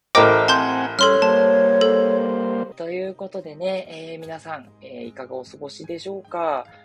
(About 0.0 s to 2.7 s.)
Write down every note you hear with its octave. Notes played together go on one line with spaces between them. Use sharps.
A1 A#4 C5 D#5 G5 D6
C4 F#5 G#5 A5 C6 G6
G3 C#4 A4 C#5 C6 F6
G3 A#3 C5 A5
A4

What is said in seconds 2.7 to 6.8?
ということでね、えー皆さん、えーいかがお過ごしでしょうか、